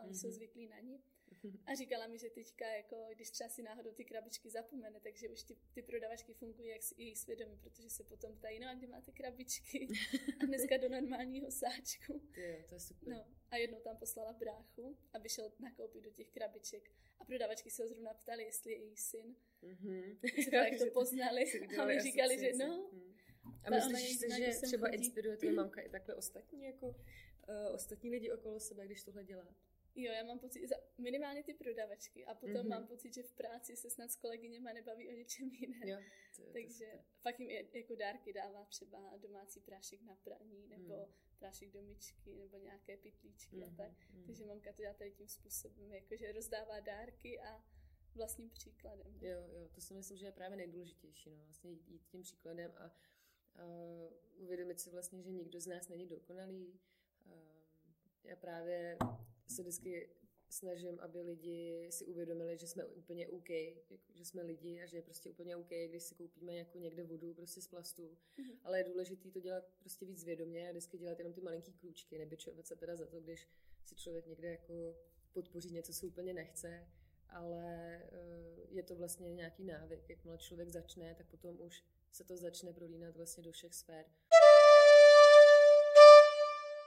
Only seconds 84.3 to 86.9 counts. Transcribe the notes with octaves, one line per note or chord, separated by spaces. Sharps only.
E5
D5
D5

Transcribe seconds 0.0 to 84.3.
oni mm-hmm. jsou mhm. zvyklí na ní. A říkala mi, že teďka, jako, když třeba si náhodou ty krabičky zapomene, takže už ty, ty prodavačky fungují jak její svědomí, protože se potom ptají, no a kde máte krabičky? A dneska do normálního sáčku. Ty, to je super. No, a jednou tam poslala bráchu, aby šel nakoupit do těch krabiček. A prodavačky se ho zrovna ptali, jestli je její syn. Mm-hmm. tak to poznali. a mi říkali, že no. Mm. A myslíš si, že třeba chodí? inspiruje tvoje mamka i takhle ostatní, jako uh, ostatní lidi okolo sebe, když tohle dělá? Jo, já mám pocit, minimálně ty prodavačky a potom mm-hmm. mám pocit, že v práci se snad s kolegyněma nebaví o něčem jiném. Jo, to, Takže to pak jim jako dárky dává třeba domácí prášek na praní nebo mm. prášek do myčky nebo nějaké pytlíčky mm-hmm. a tak. Mm-hmm. Takže mamka to dělá tady tím způsobem, jakože rozdává dárky a vlastním příkladem. Ne? Jo, jo, to si myslím, že je právě nejdůležitější, no, vlastně jít, tím příkladem a uh, uvědomit si vlastně, že nikdo z nás není dokonalý. Uh, já právě se vždycky snažím, aby lidi si uvědomili, že jsme úplně OK, že jsme lidi a že je prostě úplně OK, když si koupíme jako někde vodu prostě z plastu. Mm-hmm. Ale je důležité to dělat prostě víc vědomě a vždycky dělat jenom ty malinký krůčky, nebyčovat se teda za to, když si člověk někde jako podpoří něco, co úplně nechce, ale eh, je to vlastně nějaký návyk. Jakmile člověk začne, tak potom už se to začne prolínat vlastně do všech sfér